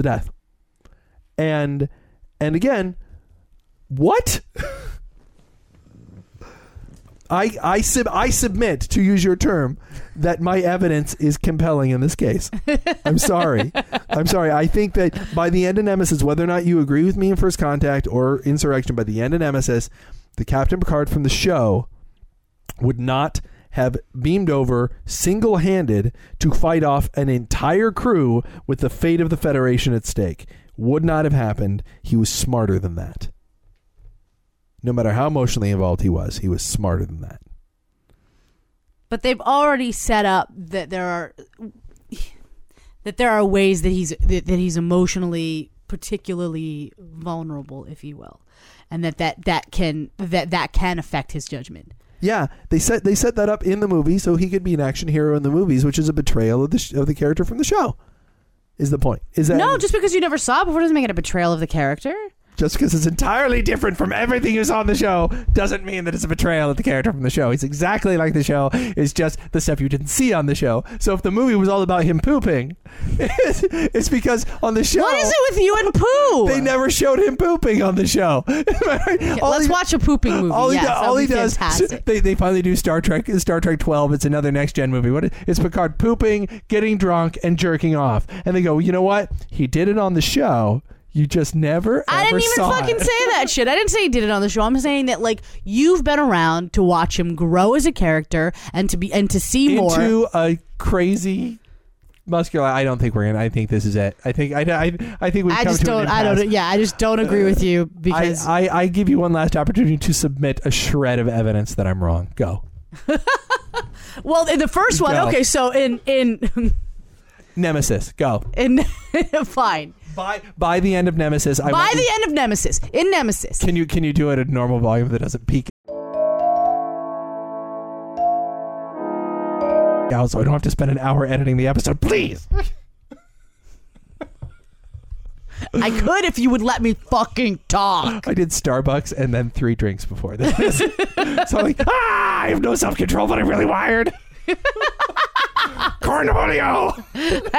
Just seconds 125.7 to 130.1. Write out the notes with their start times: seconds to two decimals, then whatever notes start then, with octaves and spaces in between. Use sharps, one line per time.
125.88 A2 E3 A3 C#4 E4 D5
126.14 D#5
126.39 F5
126.56 F5
126.65 F#5
128.17 F5
128.93 F3 G#3 B3 D#4
129.61 D5
129.70 D#5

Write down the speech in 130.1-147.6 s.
out so I don't have to spend an hour editing the episode, please? I could if you would let me fucking talk. I did Starbucks and then three drinks before this. so I'm like, ah, I have no self control, but I'm really wired. Cornholio. I